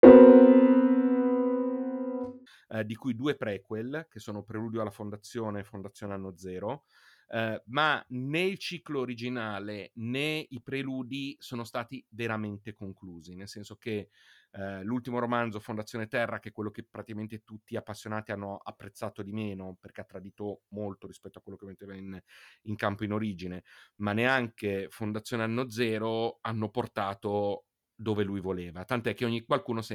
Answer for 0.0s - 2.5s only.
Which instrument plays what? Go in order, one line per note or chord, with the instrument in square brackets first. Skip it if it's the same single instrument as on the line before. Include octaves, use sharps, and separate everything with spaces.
[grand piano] B3 C4 F#4 A#4 B4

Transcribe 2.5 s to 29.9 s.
uh, di cui due prequel, che sono Preludio alla Fondazione e Fondazione Anno Zero, Uh, ma né il ciclo originale né i preludi sono stati veramente conclusi, nel senso che uh, l'ultimo romanzo, Fondazione Terra, che è quello che praticamente tutti appassionati hanno apprezzato di meno, perché ha tradito molto rispetto a quello che metteva in, in campo in origine, ma neanche Fondazione Anno Zero hanno portato dove lui voleva, tant'è che ogni, qualcuno si